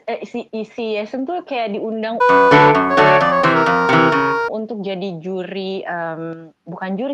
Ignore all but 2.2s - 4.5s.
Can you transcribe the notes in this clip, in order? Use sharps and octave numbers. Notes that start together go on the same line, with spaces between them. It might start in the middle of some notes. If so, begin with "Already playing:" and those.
Already playing: B4
F#2
D3 F#3 A3 D4
F#2
C#5
D3 F#3 A3 D4
C#5
F2 D5
C#5
C3 E3 C5
A#4
F2
C3 E3
C#3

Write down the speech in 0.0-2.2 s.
eh, si si Yesung tuh kayak diundang